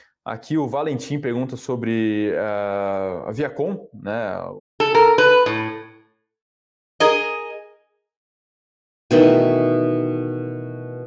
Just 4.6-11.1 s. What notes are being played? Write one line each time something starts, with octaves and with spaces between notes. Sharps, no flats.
A4
A#4
B4
A2
G#4 A#4 D#5
B2 D#3 E3 A3